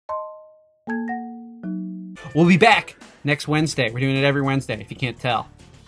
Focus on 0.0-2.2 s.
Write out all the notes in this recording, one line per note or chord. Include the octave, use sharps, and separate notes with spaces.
D#5 A5 C6
A#3 A4 A5 G#6
F#5 A#6
F#3 D#4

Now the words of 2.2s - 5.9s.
We'll be back next Wednesday. We're doing it every Wednesday, if you can't tell.